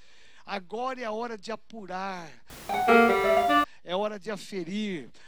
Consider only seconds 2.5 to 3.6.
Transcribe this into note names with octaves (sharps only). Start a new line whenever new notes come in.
F#5 G5
A#3 G4 A4 F#5
G3
D5 E5
F5
D4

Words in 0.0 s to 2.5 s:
Agora é a hora de apurar,